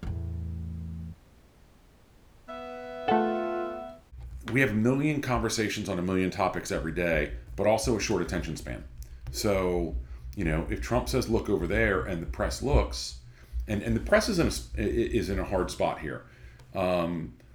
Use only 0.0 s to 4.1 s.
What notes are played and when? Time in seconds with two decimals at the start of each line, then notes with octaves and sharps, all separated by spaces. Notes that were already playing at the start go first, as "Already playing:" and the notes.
0.03 E2 A2
2.48 B3 E5
3.08 A3 F4 A4 F#5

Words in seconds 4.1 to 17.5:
we have a million conversations on a million topics every day, but also a short attention span. So you know if Trump says look over there and the press looks, and and the press is in a is in a hard spot here. Um,